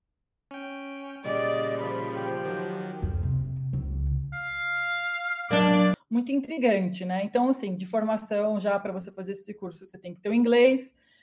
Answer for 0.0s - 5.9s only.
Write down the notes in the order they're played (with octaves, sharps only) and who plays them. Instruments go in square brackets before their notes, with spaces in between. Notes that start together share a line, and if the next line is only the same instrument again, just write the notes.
[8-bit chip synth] C#4 G5
[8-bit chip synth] A#2 C#3 G3 [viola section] D5 [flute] D#5
[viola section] F3 [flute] B5
[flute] G4
[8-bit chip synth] D#3 F#3
[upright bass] F2
C3
C#2
[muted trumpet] F5
[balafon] F#3 [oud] A#3 D4 [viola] D5